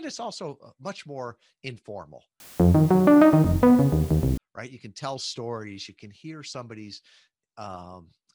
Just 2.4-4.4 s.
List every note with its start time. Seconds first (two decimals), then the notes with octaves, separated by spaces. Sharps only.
2.60 F2
2.75 D#3
2.91 F#3
3.07 D4
3.21 D#4
3.33 D#3
3.44 F1
3.63 B3
3.79 C#3
3.92 D#2
4.11 D#2
4.23 C2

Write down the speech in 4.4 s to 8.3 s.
right? You can tell stories, you can hear somebody's um,